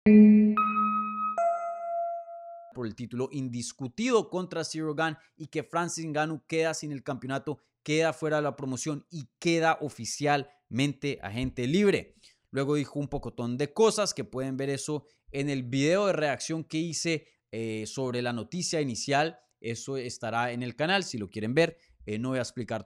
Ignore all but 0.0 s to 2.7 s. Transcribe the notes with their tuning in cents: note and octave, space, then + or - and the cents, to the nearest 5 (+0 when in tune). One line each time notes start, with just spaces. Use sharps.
G#3 +30
D#6 +35
F5 -40